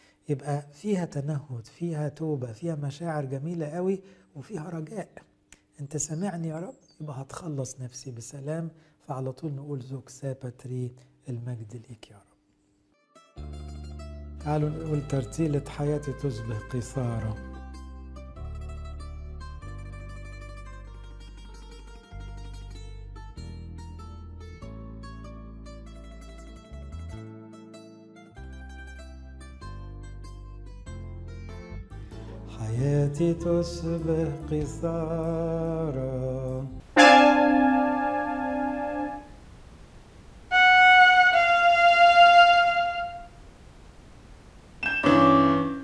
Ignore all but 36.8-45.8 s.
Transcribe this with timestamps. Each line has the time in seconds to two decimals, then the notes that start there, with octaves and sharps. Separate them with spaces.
36.96 C4 D4 D5 F5 G#5 A5
40.53 F#5
41.34 F5
44.83 G6 E7
45.03 G2 E3 C#4 C#5 D6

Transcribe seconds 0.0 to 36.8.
يبقى فيها تنهد فيها توبة فيها مشاعر جميلة قوي وفيها رجاء. أنت سامعني يا رب؟ يبقى هتخلص نفسي بسلام. فعلى طول نقول زوك سابتري المجد ليك يا رب. تعالوا نقول ترتيلة حياتي تشبه قصارى حياتي تشبه قصارى